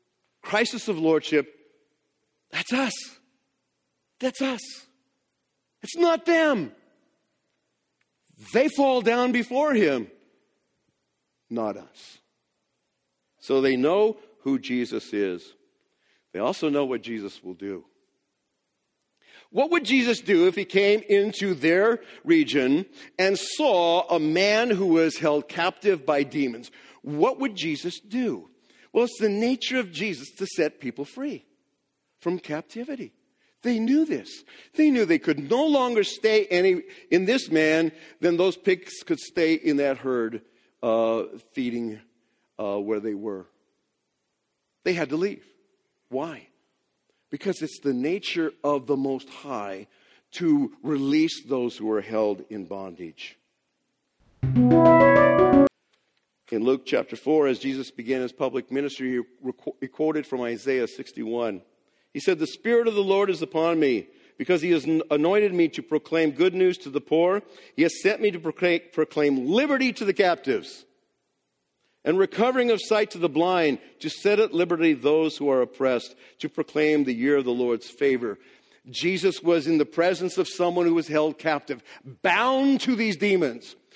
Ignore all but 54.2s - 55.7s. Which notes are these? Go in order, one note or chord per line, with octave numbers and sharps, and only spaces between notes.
C3
B3
E4
E5
C#5
D5
F#4
C#4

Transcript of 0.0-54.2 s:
crisis of lordship, that's us. That's us. It's not them. They fall down before him, not us. So they know who Jesus is. They also know what Jesus will do. What would Jesus do if he came into their region and saw a man who was held captive by demons? What would Jesus do? Well, it's the nature of Jesus to set people free from captivity. They knew this. They knew they could no longer stay any in this man than those pigs could stay in that herd uh, feeding uh, where they were. They had to leave. Why? Because it's the nature of the Most High to release those who are held in bondage.